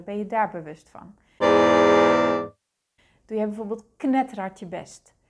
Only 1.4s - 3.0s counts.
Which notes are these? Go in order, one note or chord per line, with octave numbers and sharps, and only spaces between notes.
E2 G#2 D5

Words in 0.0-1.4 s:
Ben je daar bewust van?